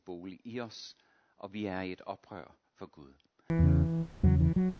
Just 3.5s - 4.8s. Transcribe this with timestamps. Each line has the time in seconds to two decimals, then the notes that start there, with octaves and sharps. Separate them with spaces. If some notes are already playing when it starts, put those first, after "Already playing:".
Already playing: E3
3.59 E2 C#3
4.23 E2 C#3 F#3
4.40 E3
4.56 F#3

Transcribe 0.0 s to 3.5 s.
bolig i os, og vi er i et oprør for Gud.